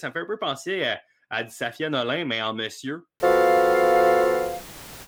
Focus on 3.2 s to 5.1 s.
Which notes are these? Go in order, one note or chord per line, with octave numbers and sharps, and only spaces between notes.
F3 B3 F#4 A4 F5